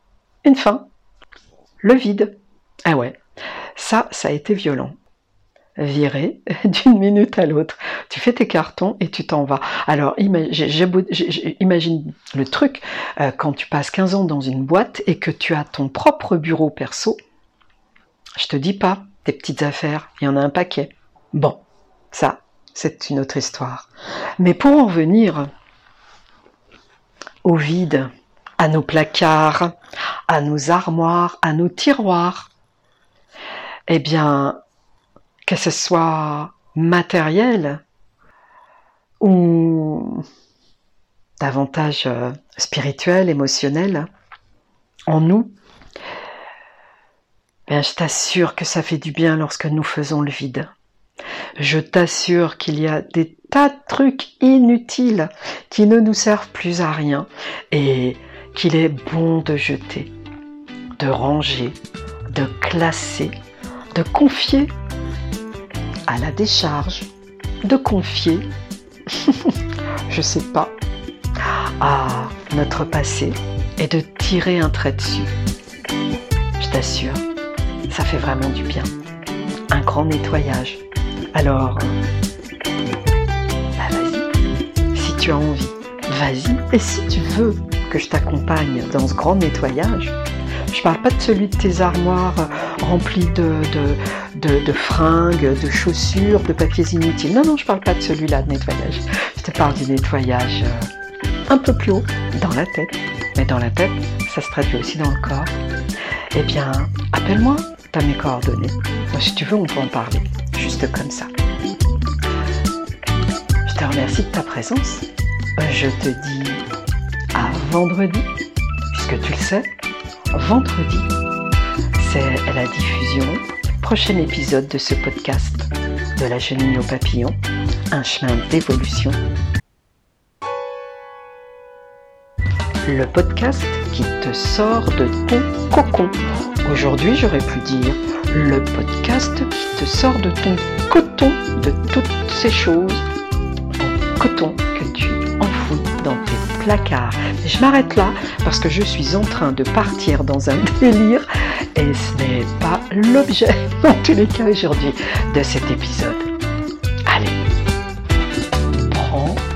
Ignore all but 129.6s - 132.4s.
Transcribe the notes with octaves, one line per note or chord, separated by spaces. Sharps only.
B4 C#5 G#5 A5 C#6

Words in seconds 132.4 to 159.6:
le podcast qui te sort de ton cocon. Aujourd'hui, j'aurais pu dire le podcast qui te sort de ton coton, de toutes ces choses Je m'arrête là parce que je suis en train de partir dans un délire et ce n'est pas l'objet, dans tous les cas aujourd'hui, de cet épisode. Allez, prends